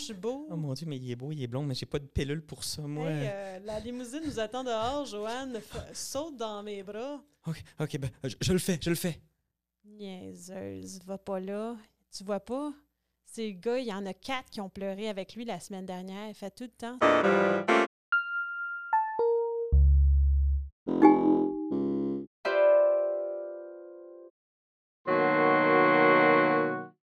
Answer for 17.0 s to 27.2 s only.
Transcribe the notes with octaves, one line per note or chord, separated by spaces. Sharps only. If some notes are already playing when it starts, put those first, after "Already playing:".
E2 A#2 E3 A3 D4 D#5
G#2 E3 F3 G3
G3 A3 A#3 C4 C#4 F4
F6
A5
A#4
C#2
F1
D#4 G4 G#5
C#2
F4 G4 B4 C5 D5 E5
B2 D#3 F#3 A#3 F#4 C6